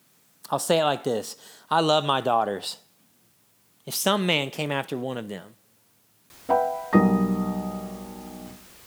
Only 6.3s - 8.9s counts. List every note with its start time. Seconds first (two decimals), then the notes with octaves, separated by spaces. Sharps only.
6.49 B4 E5 F#5 G5 B5
6.93 B1 G3 A#4 D#6 A#6